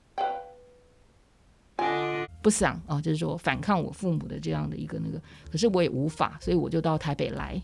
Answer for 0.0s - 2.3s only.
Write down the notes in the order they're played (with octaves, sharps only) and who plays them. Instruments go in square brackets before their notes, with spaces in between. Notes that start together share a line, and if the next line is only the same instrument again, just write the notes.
[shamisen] B4 F5 G5
[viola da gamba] D3 D4 D#5 [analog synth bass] F4 [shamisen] G#5